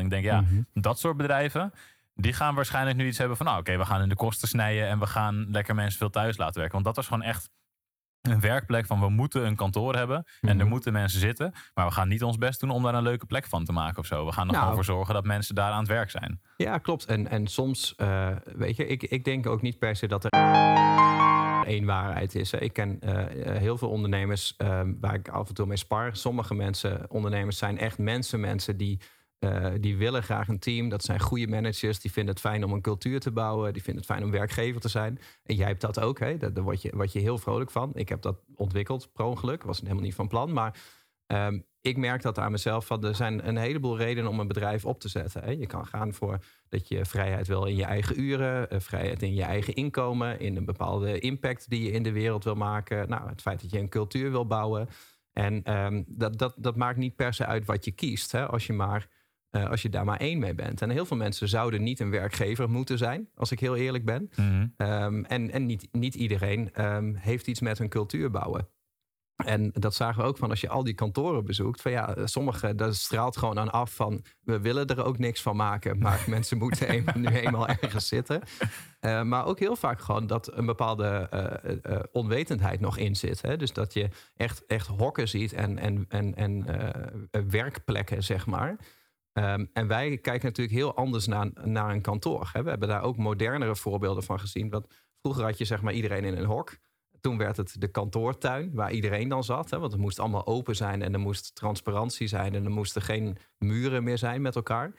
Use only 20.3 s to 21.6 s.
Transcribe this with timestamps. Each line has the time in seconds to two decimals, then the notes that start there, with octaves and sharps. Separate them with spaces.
20.33 G#2 D#3 G5
20.54 G#5
20.76 A#5
20.98 C6
21.20 C#6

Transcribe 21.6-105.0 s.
één waarheid is. hè. Ik ken eh, eh, heel veel ondernemers eh, waar ik af en toe mee spar. Sommige mensen, ondernemers, zijn echt mensen, mensen die, eh, die willen graag een team. Dat zijn goede managers. Die vinden het fijn om een cultuur te bouwen. Die vinden het fijn om werkgever te zijn. En jij hebt dat ook. Hè? Daar, word, je, word je heel vrolijk van. Ik heb dat ontwikkeld per ongeluk. Was helemaal niet van plan. Maar Ehm, ik merk dat aan mezelf. Van, er zijn een heleboel redenen om een bedrijf op te zetten. Hè. Je kan gaan voor dat je vrijheid wil in je eigen uren, eh, vrijheid in je eigen inkomen, in een bepaalde impact die je in de wereld wil maken. Nou, het feit dat je een cultuur wil bouwen. En ehm, dat, dat, dat maakt niet per se uit wat je kiest. Hè, als je maar uh, als je daar maar één mee bent. En heel veel mensen zouden niet een werkgever moeten zijn, als ik heel eerlijk ben. Mhm. Um, en en niet, niet iedereen um, heeft iets met hun cultuur bouwen. En dat zagen we ook van als je al die kantoren bezoekt. Van ja, sommige, dat straalt gewoon aan af van we willen er ook niks van maken. Maar mensen moeten een, nu eenmaal ergens zitten. Uh, maar ook heel vaak gewoon dat een bepaalde uh, uh, onwetendheid nog in zit. Hè? Dus dat je echt, echt hokken ziet en, en, en, en werkplekken, zeg maar. Um, en wij kijken natuurlijk heel anders naar, naar een kantoor. Hè? We hebben daar ook modernere voorbeelden van gezien. Want vroeger had je zeg maar iedereen in een hok. Toen werd het de kantoortuin waar iedereen dan zat. Hè? Want het moest allemaal open zijn en er moest transparantie zijn. En er moesten geen muren meer zijn met elkaar.